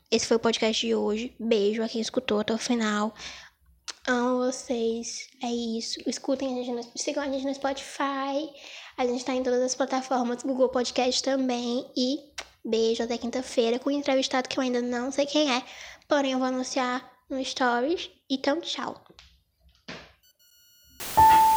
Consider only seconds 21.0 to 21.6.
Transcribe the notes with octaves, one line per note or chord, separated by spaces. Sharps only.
A5